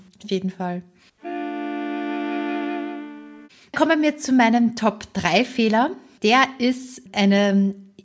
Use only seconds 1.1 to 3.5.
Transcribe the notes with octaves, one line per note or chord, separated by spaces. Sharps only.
A3 D4 F4